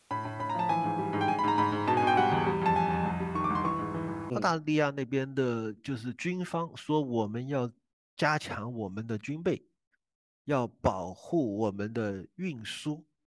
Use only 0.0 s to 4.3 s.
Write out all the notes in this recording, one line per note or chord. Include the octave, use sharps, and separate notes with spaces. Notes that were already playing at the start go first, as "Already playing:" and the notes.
A2 B5
A2
A2 B5
A#5
F3 A5
E3 G#5
G#2
G3
G#2
G5
G#2 G#5
B5
G#2 A#5
G#2 B5
G#2
B2 A5
G#5
B2 G5
G3 F#5
E2
G3
F2 A5
F2 G#5
F2
C2
G3
D#3 C#6
D6
C2
C6
E3 C#6
G#2
E3
E3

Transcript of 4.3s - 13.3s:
澳大利亚那边的就是军方说，我们要加强我们的军备，要保护我们的运输